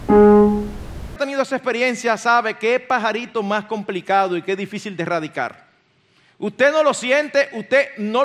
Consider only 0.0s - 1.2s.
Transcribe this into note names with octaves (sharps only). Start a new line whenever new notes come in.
G#3 G#4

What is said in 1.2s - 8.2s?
tenido esa experiencia sabe qué pajarito más complicado y qué difícil de erradicar. Usted no lo siente, usted no